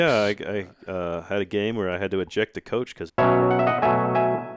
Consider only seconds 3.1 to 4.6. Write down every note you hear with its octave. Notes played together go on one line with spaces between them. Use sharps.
B2 F#3 C#4 C#5 E5
F#5
E5
D#5 F#5
B2 F#3 A3 E5 G#5
E5 G#5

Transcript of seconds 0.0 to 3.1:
yeah, I, I uh, had a game where I had to eject the coach because